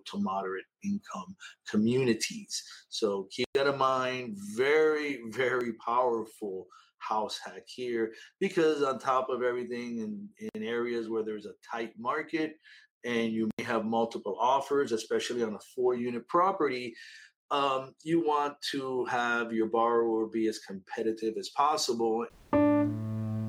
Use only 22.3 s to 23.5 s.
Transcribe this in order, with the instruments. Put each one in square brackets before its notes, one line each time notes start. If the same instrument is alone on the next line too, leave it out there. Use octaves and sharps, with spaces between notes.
[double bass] A2 [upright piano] D4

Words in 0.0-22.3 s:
to moderate income communities. So keep that in mind. Very, very powerful house hack here because on top of everything in, in areas where there's a tight market and you may have multiple offers, especially on a four unit property, um, you want to have your borrower be as competitive as possible.